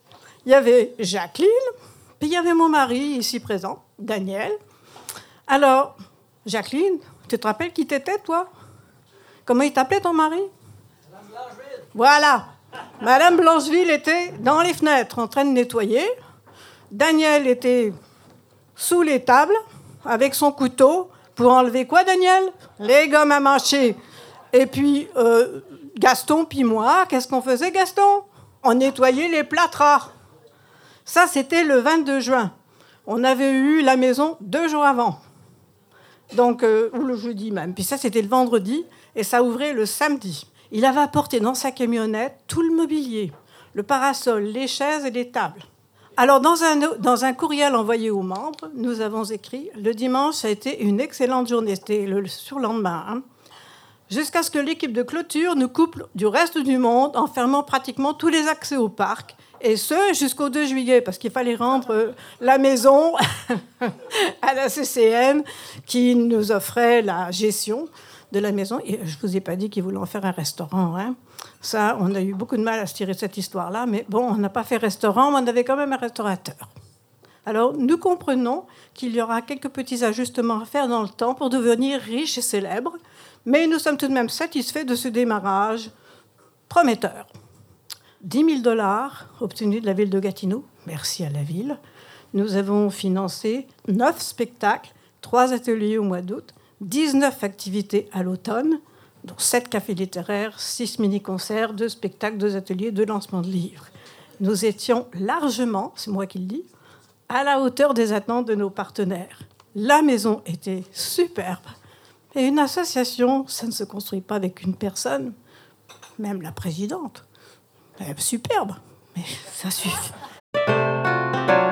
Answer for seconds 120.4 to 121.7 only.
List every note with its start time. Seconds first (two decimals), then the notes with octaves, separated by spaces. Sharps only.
120.54 D5 E5
120.67 C3 A3 C5
121.05 F4 F#4
121.33 C4 G4
121.48 F#3 D4 F4 C#5